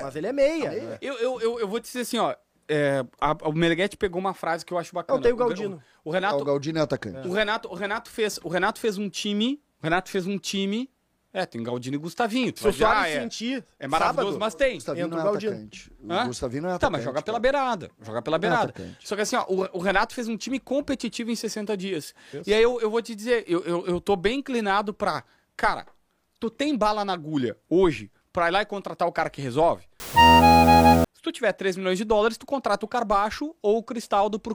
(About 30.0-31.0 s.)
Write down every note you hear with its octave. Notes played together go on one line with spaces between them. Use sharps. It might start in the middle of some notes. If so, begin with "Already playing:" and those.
E2 A#5
G#5
G#5
G#5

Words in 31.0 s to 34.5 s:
Se tu tiver 3 milhões de dólares, tu contrata o Carbacho ou o Cristaldo por